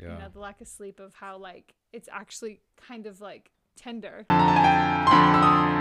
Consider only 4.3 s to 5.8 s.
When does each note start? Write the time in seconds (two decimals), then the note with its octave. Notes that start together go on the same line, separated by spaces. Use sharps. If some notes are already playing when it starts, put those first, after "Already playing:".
Already playing: F2 D3 A5
4.39 A#5
4.48 A5
4.56 G#5
4.64 G5
5.07 C6
5.11 F2 D3 B5
5.34 E6
5.42 D#6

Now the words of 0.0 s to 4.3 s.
you know, the lack of sleep of how, like, it's actually kind of like tender,